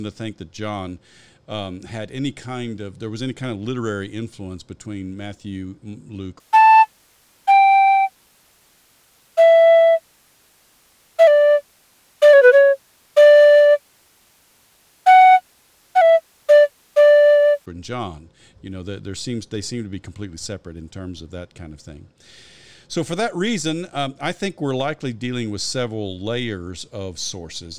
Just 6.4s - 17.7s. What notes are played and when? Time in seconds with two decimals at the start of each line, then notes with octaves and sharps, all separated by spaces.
6.53 A5
7.48 G5
9.37 E5
11.19 E5
11.27 D5
12.22 D5
12.33 C#5
12.43 B4
12.53 C#5
13.17 D5
15.06 F#5
15.95 F#5
16.01 E5
16.49 D5
16.96 D5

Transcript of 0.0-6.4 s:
to think that John um, had any kind of, there was any kind of literary influence between Matthew, Luke,